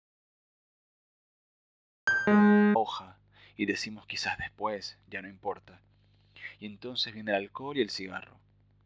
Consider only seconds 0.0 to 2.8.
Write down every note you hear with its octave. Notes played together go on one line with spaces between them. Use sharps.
G6
G#3